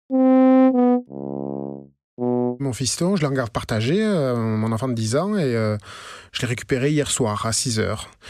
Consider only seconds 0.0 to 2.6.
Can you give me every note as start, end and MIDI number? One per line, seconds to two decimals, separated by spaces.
0.12 0.68 60
0.73 0.95 59
1.10 1.86 37
2.19 2.50 47